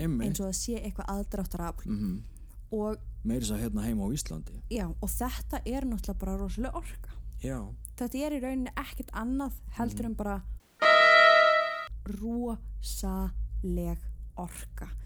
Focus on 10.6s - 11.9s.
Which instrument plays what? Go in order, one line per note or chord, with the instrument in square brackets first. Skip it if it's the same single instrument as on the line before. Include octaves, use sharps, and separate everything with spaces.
[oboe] A#4 [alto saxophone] D#5 [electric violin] E5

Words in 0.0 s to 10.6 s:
um einmitt. eins og að sé eitthvað aðdráttar afl Mhm. og, Meiri þess að hérna heima á Íslandi. já, og þetta er náttúrulega bara rosalega orka. Já. þetta er í rauninni ekkert annað heldur en bara